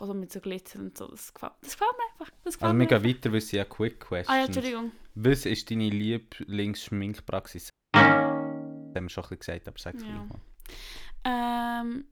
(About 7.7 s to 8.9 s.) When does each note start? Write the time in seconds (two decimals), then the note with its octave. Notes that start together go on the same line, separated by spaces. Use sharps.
7.94 D#3 A#3 C#4